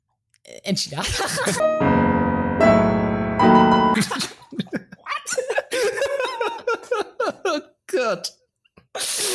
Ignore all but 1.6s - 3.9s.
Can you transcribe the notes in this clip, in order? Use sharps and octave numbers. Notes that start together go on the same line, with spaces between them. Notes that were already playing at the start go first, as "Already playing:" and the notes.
Already playing: D#5
F#1 E2 C#3
B1 A2 G#3 E5
D#2 D#3 F#3 A3 B5
B5
B5